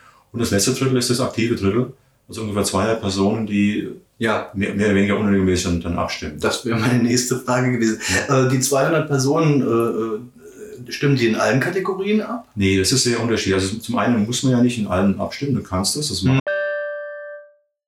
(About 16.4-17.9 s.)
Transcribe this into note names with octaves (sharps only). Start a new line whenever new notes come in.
D5 G6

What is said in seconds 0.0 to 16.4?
Und das letzte Drittel ist das aktive Drittel. Also ungefähr 200 Personen, die Ja, mehr, mehr oder weniger unregelmäßig dann, dann abstimmen. das wäre meine nächste Frage gewesen. Äh, die 200 Personen, äh, äh, stimmen die in allen Kategorien ab? Nee, das ist sehr unterschiedlich. Also zum einen muss man ja nicht in allen abstimmen, du kannst das, das machen